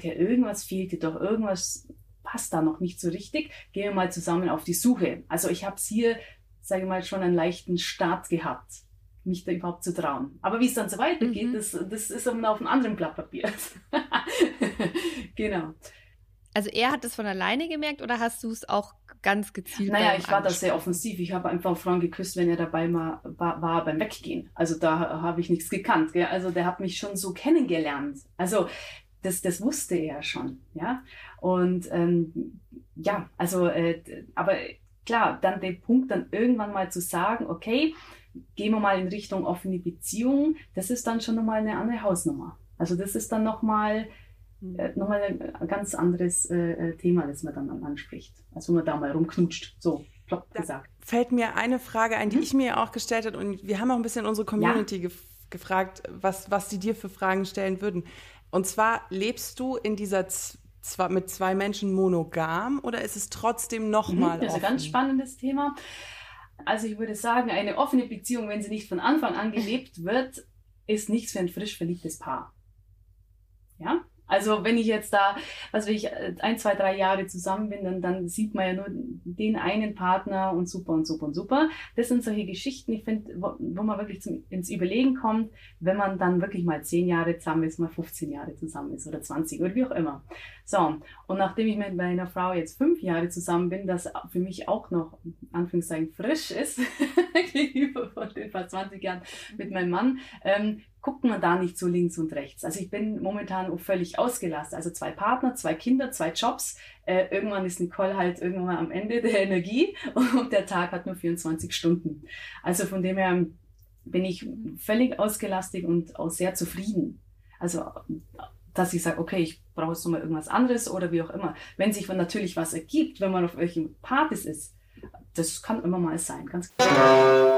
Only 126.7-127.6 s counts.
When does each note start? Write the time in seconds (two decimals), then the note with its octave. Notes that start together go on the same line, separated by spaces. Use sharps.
126.79 B3
126.84 F#3
126.90 C#3
126.95 C3